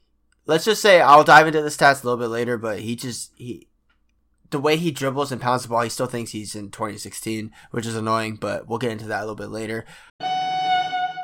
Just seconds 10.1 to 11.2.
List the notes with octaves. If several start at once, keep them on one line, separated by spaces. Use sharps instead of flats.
F#5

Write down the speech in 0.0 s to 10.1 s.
let's just say I'll dive into the stats a little bit later, but he just he the way he dribbles and pounds the ball, he still thinks he's in 2016, which is annoying, but we'll get into that a little bit later.